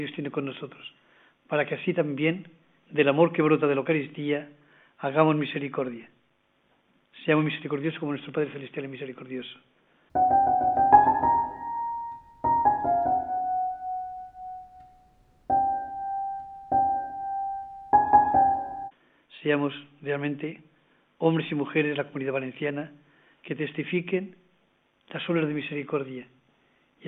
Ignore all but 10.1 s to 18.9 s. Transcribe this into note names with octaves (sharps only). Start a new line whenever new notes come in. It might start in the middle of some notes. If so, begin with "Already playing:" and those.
F#5
G5
F#5
F#5
G5
G#5
A5
A#5
A#5
G#5
F5
F#5
G5
G5
G#5
G#5
G5